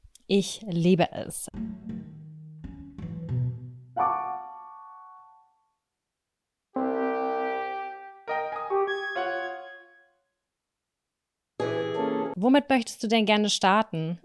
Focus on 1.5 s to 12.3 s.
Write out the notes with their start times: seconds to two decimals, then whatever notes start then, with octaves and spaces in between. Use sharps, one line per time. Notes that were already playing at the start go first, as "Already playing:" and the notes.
1.54 F#3 A3
1.89 D#3
2.64 C#4
2.98 E3 F#3
3.29 B2
3.96 F5 F#5 A5 C#6 D6
6.76 C2 C4 G4
8.28 A#4 D#5 G5
8.52 G#5 D#6
8.70 G4 C#6
8.87 G#6
9.15 F4 C#5 F#5
11.60 C3 E3 G#4
11.96 A#3 C#4 A4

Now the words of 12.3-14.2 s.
Womit möchtest du denn gerne starten?